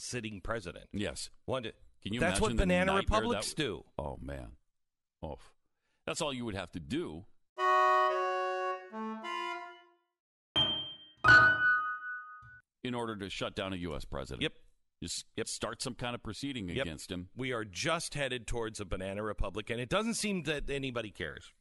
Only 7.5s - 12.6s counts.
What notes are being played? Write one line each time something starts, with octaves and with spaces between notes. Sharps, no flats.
F#4 D#5 B5
F#4 C#5
A3
F4 F5 B5
G7
D#6 F#6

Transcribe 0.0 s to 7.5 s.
sitting president. Yes. To, Can you That's imagine what banana republics that- do. Oh man. Oh. That's all you would have to do